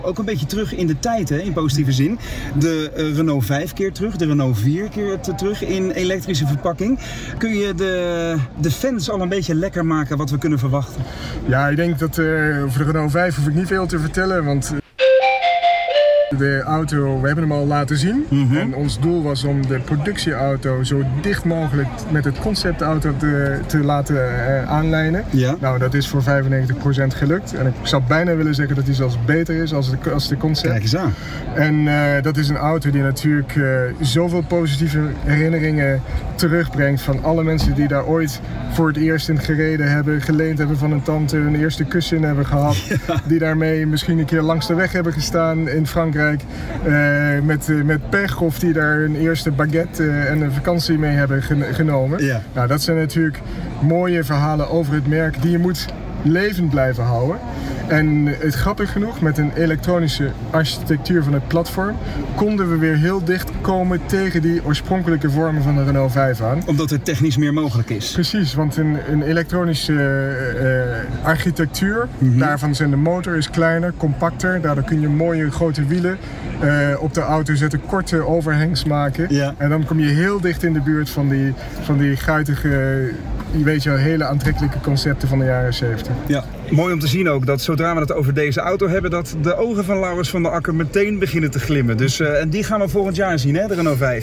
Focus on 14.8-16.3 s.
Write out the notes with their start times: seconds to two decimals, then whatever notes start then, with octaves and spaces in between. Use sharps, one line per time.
15.00 C5
15.21 G5
15.42 F5
15.62 F5
15.89 C5
15.93 D5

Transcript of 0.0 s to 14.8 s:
ook een beetje terug in de tijd, hè, in positieve zin. De eh, Renault 5 keer terug, de Renault 4 keer te- terug in elektrische verpakking. Kun je de, de fans al een beetje lekker maken wat we kunnen verwachten? Ja, ik denk dat over de Renault 5 hoef ik niet veel te vertellen, want